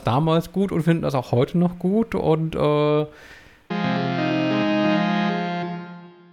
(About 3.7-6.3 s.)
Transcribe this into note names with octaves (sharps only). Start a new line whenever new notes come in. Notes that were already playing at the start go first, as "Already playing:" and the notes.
Already playing: F3 G#3
C3
D#4
G#3
F3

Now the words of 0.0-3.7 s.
damals gut und finden das auch heute noch gut und äh,